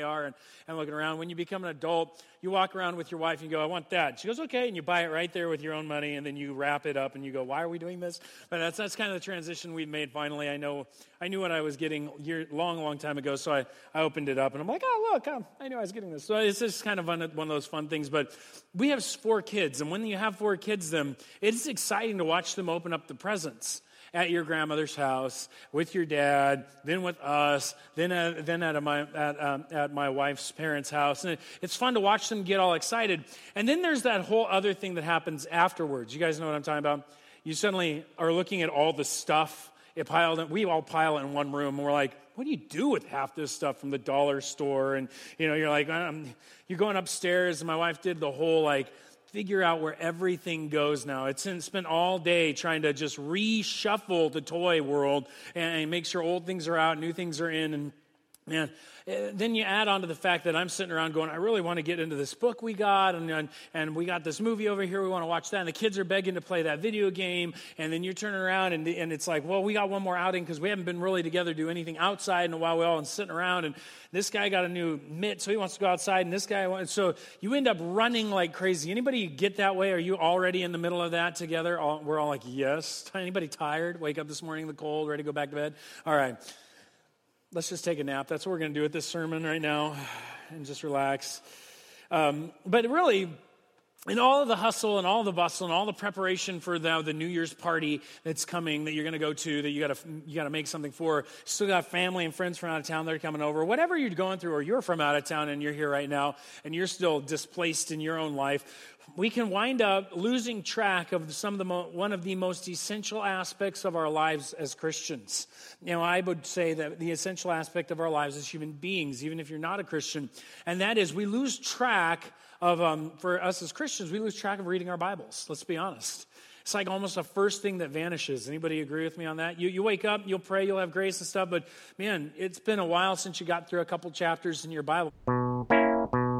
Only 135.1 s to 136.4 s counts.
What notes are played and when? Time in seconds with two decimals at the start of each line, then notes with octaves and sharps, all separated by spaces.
135.27 B2
135.70 A#3 C#4 E4
136.13 B2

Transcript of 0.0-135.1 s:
are and, and looking around. When you become an adult, you walk around with your wife and you go, I want that. She goes, okay. And you buy it right there with your own money and then you wrap it up and you go, why are we doing this? But that's, that's kind of the transition we've made finally. I know, I knew what I was getting year, long, long time ago, so I, I opened it up and I'm like, oh, look, um, I knew I was getting this. So it's just kind of one of those fun things. But we have four kids and when you have four kids, then it's exciting to watch them open up the presents at your grandmother's house with your dad, then with us, then at, then at my at, um, at my wife's parents' house, and it's fun to watch them get all excited. And then there's that whole other thing that happens afterwards. You guys know what I'm talking about? You suddenly are looking at all the stuff it piled in, we all pile it in one room and we're like what do you do with half this stuff from the dollar store and you know you're like um, you're going upstairs and my wife did the whole like figure out where everything goes now. It's spent all day trying to just reshuffle the toy world and make sure old things are out, new things are in, and Man, eh, then you add on to the fact that I'm sitting around going, I really want to get into this book we got, and, and, and, we got this movie over here, we want to watch that, and the kids are begging to play that video game, and then you're turning around, and, and it's like, well, we got one more outing because we haven't been really together do anything outside in a while, we all been sitting around, and this guy got a new mitt, so he wants to go outside, and this guy wants, so you end up running like crazy. Anybody get that way? Are you already in the middle of that together? All, we're all like, yes. Anybody tired? Wake up this morning in the cold, ready to go back to bed? All right let's just take a nap. That's what we're going to do with this sermon right now and just relax. Um, but really, in all of the hustle and all the bustle and all the preparation for the, the New Year's party that's coming that you're going to go to, that you got to you got to make something for, still got family and friends from out of town that are coming over. Whatever you're going through, or you're from out of town and you're here right now, and you're still displaced in your own life, we can wind up losing track of some of the mo- one of the most essential aspects of our lives as Christians. You know, I would say that the essential aspect of our lives as human beings, even if you're not a Christian, and that is we lose track of, um, for us as Christians, we lose track of reading our Bibles. Let's be honest. It's like almost the first thing that vanishes. Anybody agree with me on that? You, you wake up, you'll pray, you'll have grace and stuff, but man, it's been a while since you got through a couple chapters in your Bible.